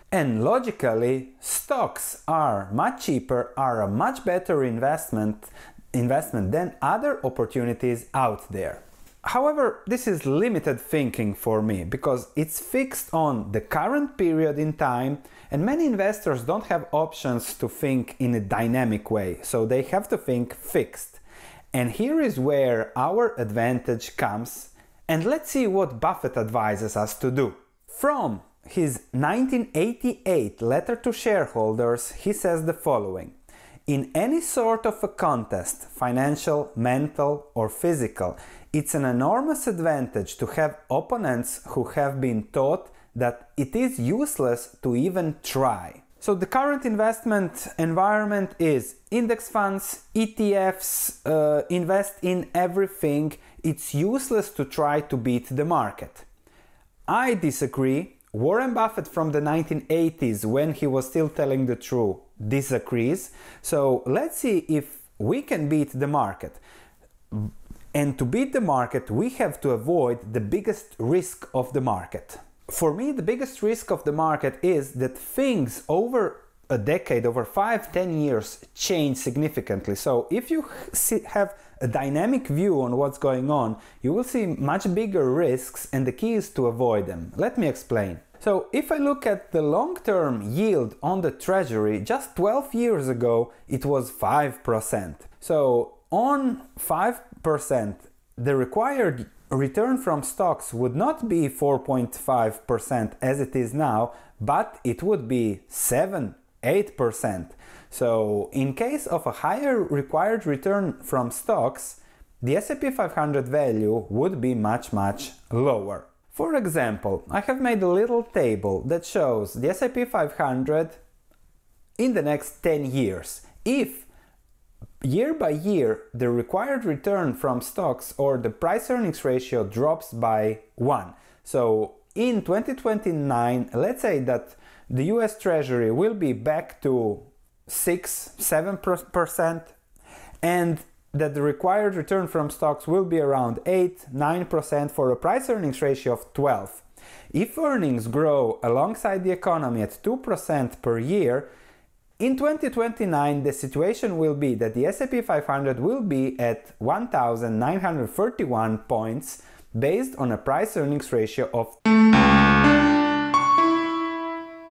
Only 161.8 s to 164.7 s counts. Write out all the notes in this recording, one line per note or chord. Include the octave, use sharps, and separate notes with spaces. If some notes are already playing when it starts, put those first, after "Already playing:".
A3
C#2
D4
C#6
E4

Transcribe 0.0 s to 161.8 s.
And logically, stocks are much cheaper, are a much better investment, investment than other opportunities out there. However, this is limited thinking for me because it's fixed on the current period in time, and many investors don't have options to think in a dynamic way, so they have to think fixed. And here is where our advantage comes and let's see what Buffett advises us to do. From his 1988 letter to shareholders, he says the following In any sort of a contest, financial, mental, or physical, it's an enormous advantage to have opponents who have been taught that it is useless to even try. So the current investment environment is index funds, ETFs, uh, invest in everything. It's useless to try to beat the market. I disagree. Warren Buffett from the 1980s, when he was still telling the truth, disagrees. So let's see if we can beat the market. And to beat the market, we have to avoid the biggest risk of the market for me, the biggest risk of the market is that things over a decade, over five, ten years, change significantly. So if you have a dynamic view on what's going on, you will see much bigger risks, and the key is to avoid them. Let me explain. So, if I look at the long term yield on the treasury, just 12 years ago it was 5%. So, on 5%, the required return from stocks would not be 4.5% as it is now, but it would be 7 8%. So, in case of a higher required return from stocks, the S&P 500 value would be much much lower. For example, I have made a little table that shows the S&P 500 in the next 10 years. If year by year, the required return from stocks or the price earnings ratio drops by 1. So in 2029, let's say that the US Treasury will be back to 6 7% and that the required return from stocks will be around 8 9% for a price earnings ratio of 12. If earnings grow alongside the economy at 2% per year, in 2029, the situation will be that the S&P 500 will be at 1931 points based on a price earnings ratio of